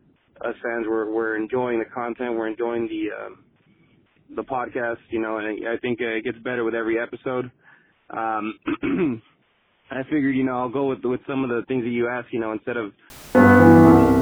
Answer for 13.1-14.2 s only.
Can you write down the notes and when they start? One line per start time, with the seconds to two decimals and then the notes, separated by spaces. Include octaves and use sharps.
13.35 G2 B3
13.59 E3
13.84 C2